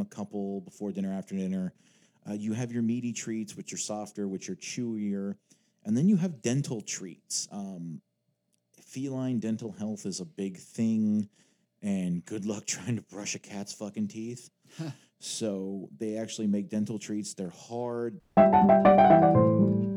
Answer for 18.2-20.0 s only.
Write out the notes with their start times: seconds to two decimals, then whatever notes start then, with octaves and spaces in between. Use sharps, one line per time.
18.37 G3 E5 G5
18.53 F#5 A5
18.61 G3
18.69 E5 G5
18.85 G3 D5 F#5
18.98 E5 G5
19.04 F#5
19.10 E3 E5 G5
19.22 D5 F#5
19.35 A2 C5
19.59 G3